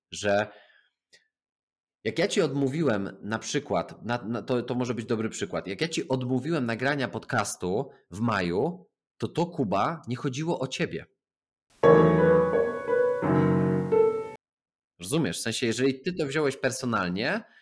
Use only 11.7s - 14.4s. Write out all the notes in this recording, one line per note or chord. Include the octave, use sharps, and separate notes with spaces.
E2 D#3 F#3 A3 C#5
B4
C#5
B4
F#1 F#2 D#3 F#3
A4